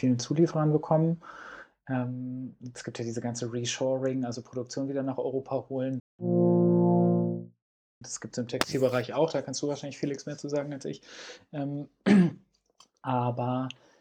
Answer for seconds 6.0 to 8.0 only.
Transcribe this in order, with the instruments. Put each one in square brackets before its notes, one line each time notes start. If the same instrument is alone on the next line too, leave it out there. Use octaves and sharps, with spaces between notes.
[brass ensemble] A#2 F3